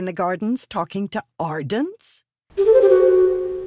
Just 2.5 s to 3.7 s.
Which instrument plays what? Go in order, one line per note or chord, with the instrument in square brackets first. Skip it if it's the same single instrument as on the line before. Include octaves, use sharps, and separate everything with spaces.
[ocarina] G4
A4
C5
G4
F#4